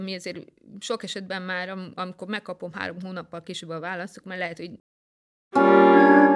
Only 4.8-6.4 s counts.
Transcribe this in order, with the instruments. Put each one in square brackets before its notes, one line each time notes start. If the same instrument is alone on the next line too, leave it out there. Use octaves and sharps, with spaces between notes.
[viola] G3 [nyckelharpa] A#3 F4 [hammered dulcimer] C#4
[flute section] D4 G#6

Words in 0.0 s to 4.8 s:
ami ezért sok esetben már, amikor megkapom három hónappal később a választ, már lehet, hogy